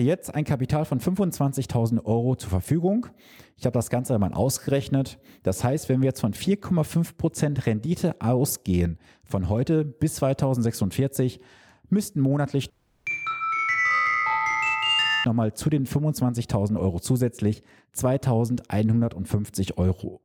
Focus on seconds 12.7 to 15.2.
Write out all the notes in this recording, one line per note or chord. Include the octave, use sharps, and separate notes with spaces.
D7
E6
C#7
B6
D#6
C7
A5
C7
E7
F7
A6